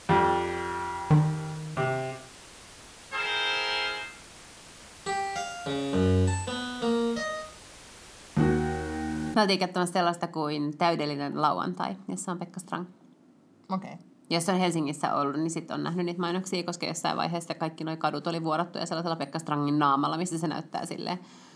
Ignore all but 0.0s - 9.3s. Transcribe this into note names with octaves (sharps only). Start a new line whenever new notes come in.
F2 G3
D#3
C3
C4 E4 G#4 A#4 C5
G4
F5
C#3
F#2
A5
B3
A#3
D#5
D#2 F#4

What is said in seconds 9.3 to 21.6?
Me oltiin katsomassa sellaista kuin Täydellinen lauantai, jossa on Pekka Strang. Okei. Okay. Jos on Helsingissä ollut, niin sitten on nähnyt niitä mainoksia, koska jossain vaiheessa kaikki nuo kadut oli vuorattuja sellaisella Pekka Strangin naamalla, missä se näyttää sille